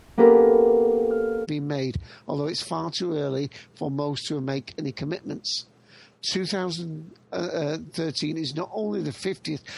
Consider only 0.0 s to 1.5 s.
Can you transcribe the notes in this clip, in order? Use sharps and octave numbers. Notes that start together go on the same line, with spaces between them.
A#3 B3 C#4 G4 A4 A#4
F6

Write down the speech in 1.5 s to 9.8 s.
been made, although it's far too early for most to make any commitments. 2013 is not only the 50th